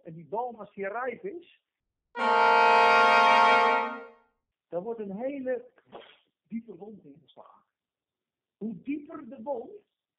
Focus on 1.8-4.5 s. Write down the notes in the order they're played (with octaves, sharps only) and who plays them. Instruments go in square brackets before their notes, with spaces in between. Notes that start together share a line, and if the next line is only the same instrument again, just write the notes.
[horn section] A3 A#3 C4 A#4 D#5